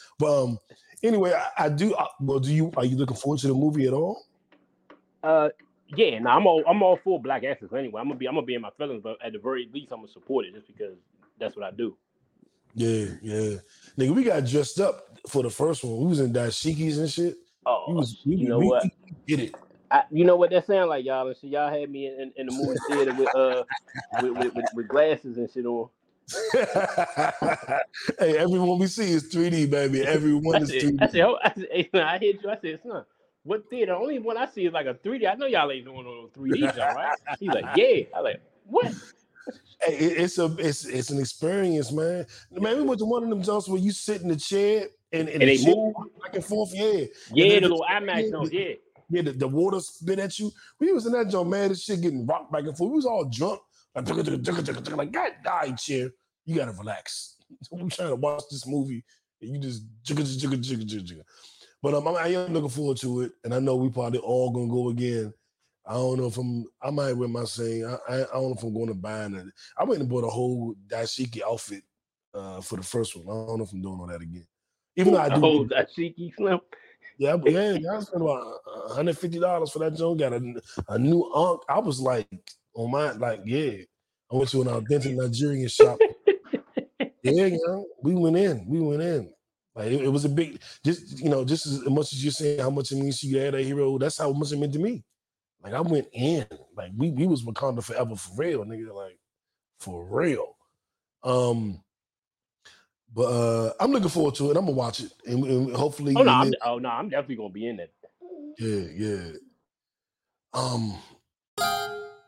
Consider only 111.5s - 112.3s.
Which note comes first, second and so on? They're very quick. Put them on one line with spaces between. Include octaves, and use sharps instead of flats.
G#4 F5 G5